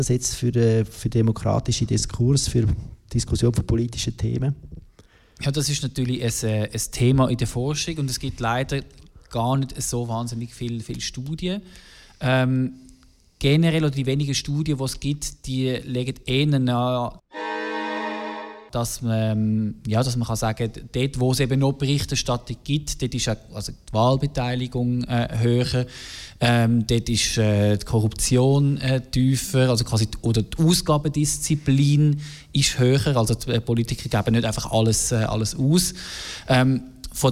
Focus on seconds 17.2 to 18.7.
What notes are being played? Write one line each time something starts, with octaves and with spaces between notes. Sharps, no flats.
A3 D#4 G#4 B4 A#5 A6